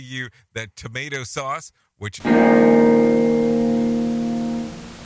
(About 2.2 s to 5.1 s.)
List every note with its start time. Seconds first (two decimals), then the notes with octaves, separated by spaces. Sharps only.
2.25 A#2 D#3 F3 A#3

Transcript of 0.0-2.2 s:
you that tomato sauce, which